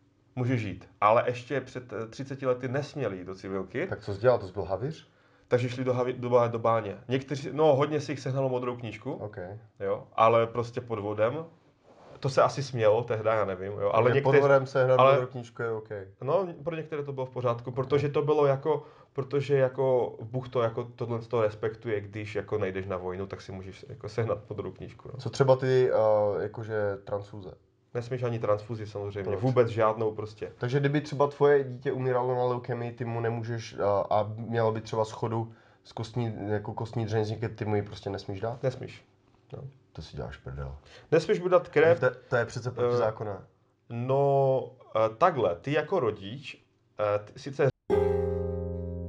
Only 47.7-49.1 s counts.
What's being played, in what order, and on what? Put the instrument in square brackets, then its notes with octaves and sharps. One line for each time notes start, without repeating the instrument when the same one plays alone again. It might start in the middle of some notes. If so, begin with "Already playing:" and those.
[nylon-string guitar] F2 G4 G#4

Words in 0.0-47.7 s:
Můžeš jít. Ale ještě před eh, 30 lety nesměli jít do civilky, tak. Co jsi dělal, to jsi byl havíř? takže šli do, havi- do, do báně. Někteří, no hodně si jich sehnalo modrou knížku, OK. jo, ale prostě pod vodem. To se asi smělo tehdy, já nevím, jo, ale někteří, pod vodem se hned ale- ale... knížku je OK. No, pro některé to bylo v pořádku, protože to bylo jako, protože jako Bůh to jako tohle to respektuje, když jako nejdeš na vojnu, tak si můžeš jako sehnat modrou knížku. No. Co třeba ty, uh, jakože transfuze? Nesmíš ani transfuzi samozřejmě, Proč? vůbec žádnou prostě. Takže kdyby třeba tvoje dítě umíralo na leukemii, ty mu nemůžeš uh, a mělo by třeba schodu z kostní, jako kostní dřeňzníky, ty mu ji prostě nesmíš dát? Nesmíš. No. To si děláš prdel. Nesmíš mu dát krev, To, to je přece protizákonné. no eh, takhle, ty jako rodič eh, sice